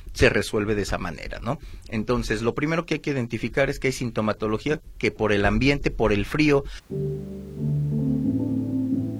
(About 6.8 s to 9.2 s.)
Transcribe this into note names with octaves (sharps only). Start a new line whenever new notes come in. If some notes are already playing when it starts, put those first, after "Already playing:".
D2 D3 G3
D2 D3 A3
A3
C4
A3
A1 A2 E3 C4
D4
C4
C4
A1 A2 E3